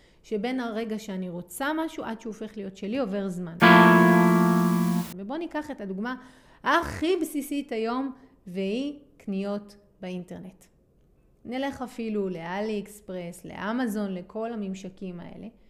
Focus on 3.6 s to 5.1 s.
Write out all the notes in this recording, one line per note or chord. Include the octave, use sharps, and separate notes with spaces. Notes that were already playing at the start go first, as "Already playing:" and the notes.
F3 A3 A#3 E4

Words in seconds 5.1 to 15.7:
ובואו ניקח את הדוגמה הכי בסיסית היום, והיא קניות באינטרנט. נלך אפילו לאלי אקספרס, לאמזון, לכל הממשקים האלה,